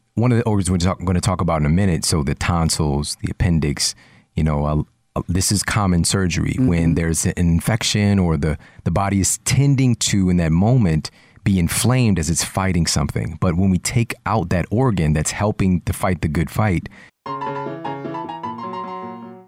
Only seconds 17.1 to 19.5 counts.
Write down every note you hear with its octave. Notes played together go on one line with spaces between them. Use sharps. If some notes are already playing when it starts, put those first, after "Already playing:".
C#3 A#5 C6
A5 B5
C#3
A5 B5
E3
C#3 G#5 A#5
E3
A5 B5
E3 G#5 A#5
A#2 A5 B5
A#5 C6
F#3
A#5 C6
F#3 A#5 C6
A#2
F#3